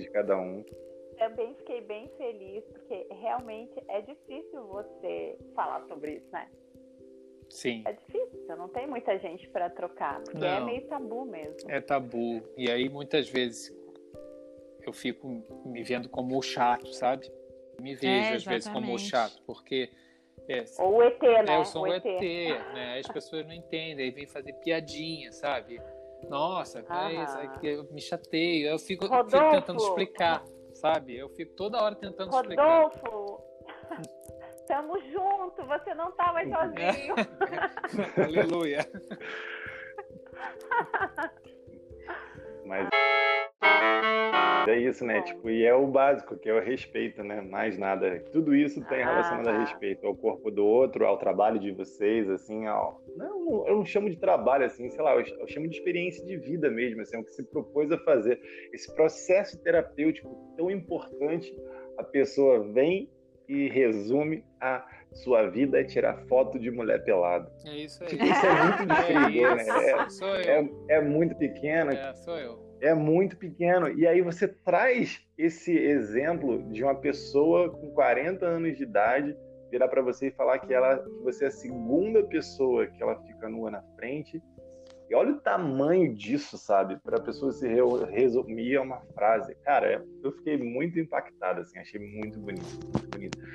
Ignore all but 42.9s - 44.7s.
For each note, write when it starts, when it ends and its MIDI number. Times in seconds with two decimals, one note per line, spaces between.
42.91 43.40 68
42.91 43.40 69
42.91 43.40 73
42.91 43.40 76
43.63 43.79 55
43.63 43.79 57
43.63 43.79 63
43.63 43.79 68
43.80 43.97 45
44.02 44.28 57
44.33 44.64 53
44.33 44.64 55
44.33 44.64 56
44.33 44.64 62
44.33 44.64 66